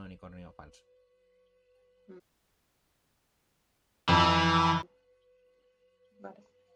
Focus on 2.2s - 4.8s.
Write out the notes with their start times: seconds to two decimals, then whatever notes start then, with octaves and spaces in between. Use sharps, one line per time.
4.09 F2 E3